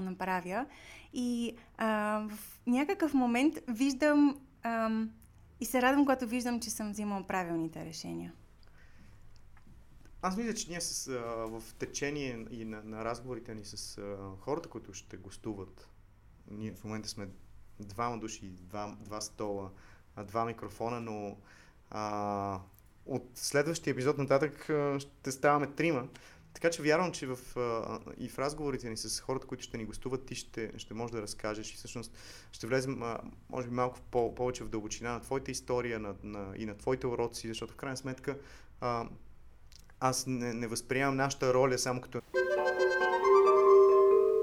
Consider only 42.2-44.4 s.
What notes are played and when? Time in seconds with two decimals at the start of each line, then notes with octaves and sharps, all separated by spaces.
42.34 F#4 C5
42.49 D5
42.57 A#4 F#5 A5 C6
42.64 C5
42.78 F#4 C5
42.89 C5
43.00 A#4 C5 F#5 A5 C6
43.11 A#5
43.23 G4 C6
43.34 D6
43.45 A#4 D#5 D6
43.56 C6
43.66 G4 C6
43.89 A#4 D#5
44.11 A4